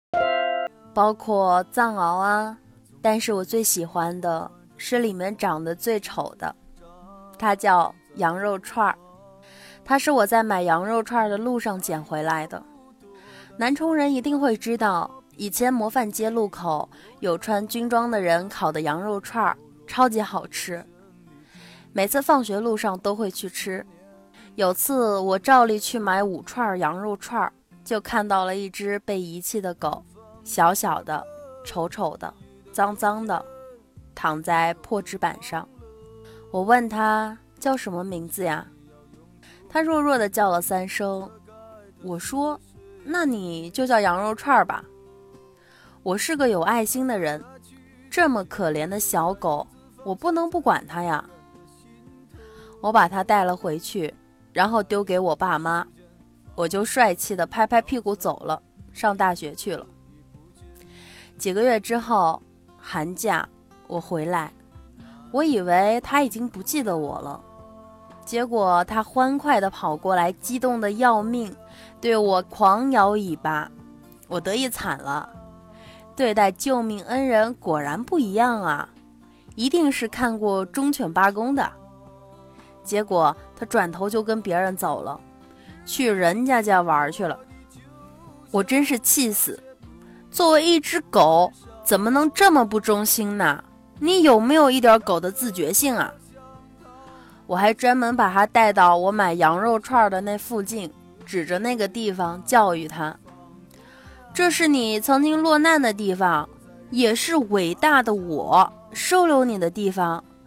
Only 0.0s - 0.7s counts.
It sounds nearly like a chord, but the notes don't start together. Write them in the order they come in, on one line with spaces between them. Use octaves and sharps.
F5 E5 C5